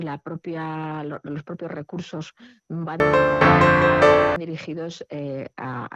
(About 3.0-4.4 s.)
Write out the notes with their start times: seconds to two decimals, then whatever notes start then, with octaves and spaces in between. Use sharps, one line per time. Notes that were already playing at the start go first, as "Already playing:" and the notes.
Already playing: D2 D3 F3 A4 D5
3.13 C5
3.41 G1 F2 D3 F3 A4
3.61 C5
3.82 C5
4.02 A4 D5